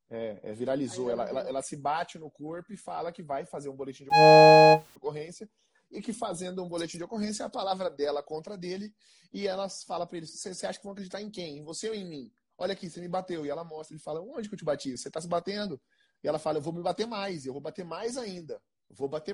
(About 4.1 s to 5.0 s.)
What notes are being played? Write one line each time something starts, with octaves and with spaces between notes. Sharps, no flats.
D#3 G#5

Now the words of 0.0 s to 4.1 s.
É, é viralizou. Ela, ela, ela, se bate no corpo e fala que vai fazer um boletim de